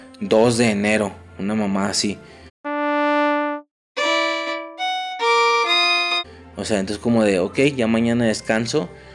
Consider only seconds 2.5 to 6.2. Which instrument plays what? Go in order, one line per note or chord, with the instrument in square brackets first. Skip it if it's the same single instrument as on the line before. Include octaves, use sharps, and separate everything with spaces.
[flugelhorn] D4
[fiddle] E4 D5
F#5
A#4 D6
F4 D#6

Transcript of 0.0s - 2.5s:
2 de enero. Una mamá así.